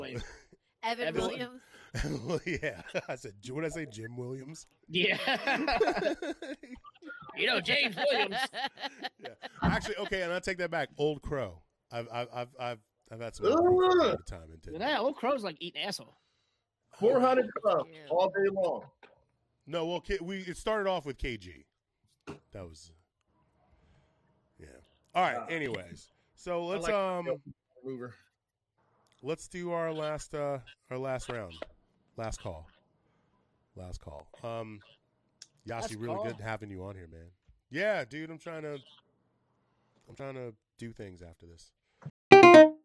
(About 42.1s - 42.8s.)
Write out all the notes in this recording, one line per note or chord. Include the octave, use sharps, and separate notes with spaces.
G4
F4
D#4